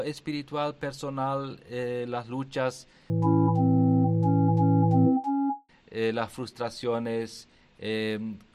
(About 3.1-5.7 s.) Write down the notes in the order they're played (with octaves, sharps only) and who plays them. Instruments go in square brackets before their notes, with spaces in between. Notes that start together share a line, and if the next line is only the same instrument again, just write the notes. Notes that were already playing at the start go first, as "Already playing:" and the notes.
Already playing: [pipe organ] A2 E3
C#4 E4
C4
C#4
C#4
C4
C#4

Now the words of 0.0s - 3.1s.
espiritual, personal, las luchas,